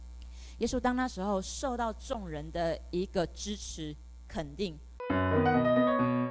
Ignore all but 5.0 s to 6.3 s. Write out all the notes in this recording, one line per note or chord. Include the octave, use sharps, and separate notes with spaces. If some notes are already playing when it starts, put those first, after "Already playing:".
Already playing: B4
F#2
D#3 B3
F#5
B2 D#5
D#5
B3 D#5
C#5
B2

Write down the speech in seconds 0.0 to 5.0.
耶稣当那时候受到众人的一个支持、肯定、